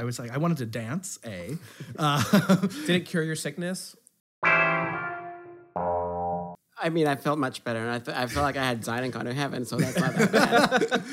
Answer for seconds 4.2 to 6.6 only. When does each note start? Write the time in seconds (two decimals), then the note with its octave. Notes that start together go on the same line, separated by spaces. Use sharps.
4.43 E3 F3 C#4 E4 G4 C5
4.93 F4
5.76 F2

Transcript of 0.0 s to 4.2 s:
I was like, I wanted to dance. A, uh, Did it cure your sickness?